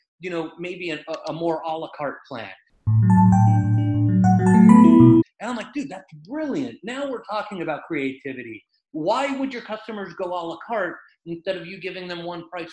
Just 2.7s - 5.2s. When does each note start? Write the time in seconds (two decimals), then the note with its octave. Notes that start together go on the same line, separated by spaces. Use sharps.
2.87 A2
3.02 F#3
3.10 A5
3.17 A2
3.32 A2 G5
3.47 D4
3.63 A2
3.78 D4
3.94 A2
4.09 F#3
4.24 A2 F#5
4.39 F#3
4.46 A5
4.54 A3
4.69 B3 B5
4.84 E4
5.00 B2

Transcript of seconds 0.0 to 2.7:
you know, maybe a, a more a la carte plan.